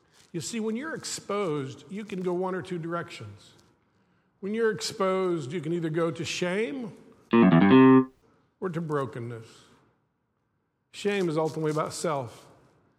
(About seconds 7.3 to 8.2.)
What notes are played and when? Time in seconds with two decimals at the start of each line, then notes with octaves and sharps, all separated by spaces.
7.33 A#2
7.42 F#2
7.52 E2
7.61 G2
7.71 C3